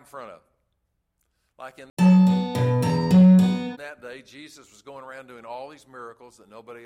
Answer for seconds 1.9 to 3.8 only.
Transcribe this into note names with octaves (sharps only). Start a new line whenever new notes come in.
F#3 A5
B3
B2
E2 A#5
F#3
B3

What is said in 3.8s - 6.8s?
that day, Jesus was going around doing all these miracles that nobody